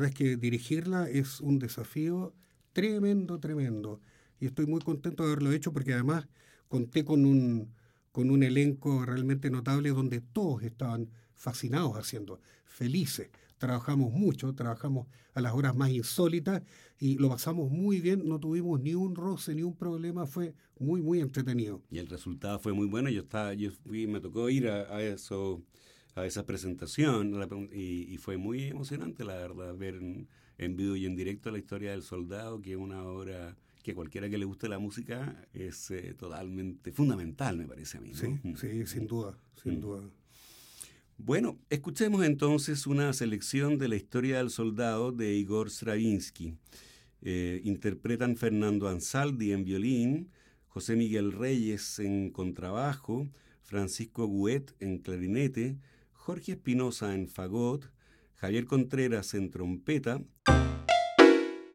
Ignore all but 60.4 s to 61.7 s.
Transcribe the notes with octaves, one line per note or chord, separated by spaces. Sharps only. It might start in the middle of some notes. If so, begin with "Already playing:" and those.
D#2 C3 C4 D6 G6
E5 F5
C#4 D4 E4 F#4 A#4 B4